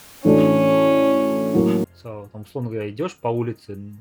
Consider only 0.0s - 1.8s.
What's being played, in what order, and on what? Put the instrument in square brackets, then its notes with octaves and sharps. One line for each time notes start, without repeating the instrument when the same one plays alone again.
[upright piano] A2 E3 A3 D4 F#4 [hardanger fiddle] C#4
[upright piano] A2 F#3 A#3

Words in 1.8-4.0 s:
so, там, условно говоря, идешь по улице,